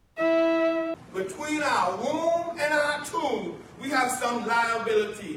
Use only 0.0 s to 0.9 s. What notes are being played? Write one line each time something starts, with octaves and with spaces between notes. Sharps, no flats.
E4 E5